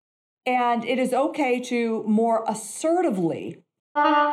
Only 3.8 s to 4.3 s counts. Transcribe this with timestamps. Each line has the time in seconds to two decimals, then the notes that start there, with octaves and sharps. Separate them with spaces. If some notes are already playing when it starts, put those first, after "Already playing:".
3.96 D4
4.04 D#4
4.10 D4